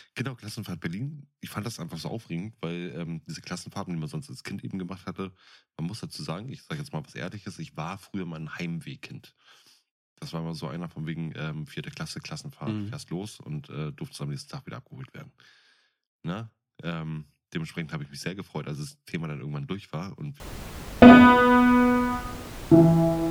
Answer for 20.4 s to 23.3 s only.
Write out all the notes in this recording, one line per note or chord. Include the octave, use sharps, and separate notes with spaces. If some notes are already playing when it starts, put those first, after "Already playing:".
B3
E3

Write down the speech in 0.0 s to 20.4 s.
genau, Klassenfahrt Berlin. Ich fand das einfach so aufregend, weil ähm, diese Klassenfahrten, die man sonst als Kind eben gemacht hatte, man muss dazu sagen, ich sage jetzt mal was Ehrliches, ich war früher mal ein Heimwehkind. Das war mal so einer von wegen ähm, vierte Klasse Klassenfahrt, Mhm. fährst los und äh, durftest am nächsten Tag wieder abgeholt werden. Na? Ähm, dementsprechend habe ich mich sehr gefreut, als das Thema dann irgendwann durch war und